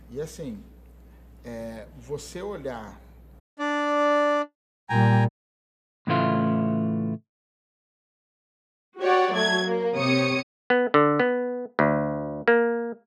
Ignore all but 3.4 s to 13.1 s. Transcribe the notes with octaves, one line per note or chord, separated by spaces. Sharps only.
D4 D5
A#2 G3 G5 G#5 A#5
A2 C#3 E3 A3 E4 F4
F#4 G4 C#5 D5 F#5
F#3 A3 F#4 G#6
A#3
C3 G4 C#5 D#6 C#7
B3
D3
B3
D2
A#3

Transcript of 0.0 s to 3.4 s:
E assim, é, você olhar